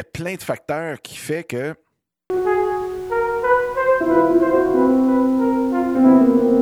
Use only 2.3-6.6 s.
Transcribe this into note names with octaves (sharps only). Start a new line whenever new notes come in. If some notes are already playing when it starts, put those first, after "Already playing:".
Already playing: F#4
G#4
A#4
B4
C5
E4
F4 B4
F4
C5
F#4
C4 B4
B4
A#4
F4
C4
B3 E4
A#3
C4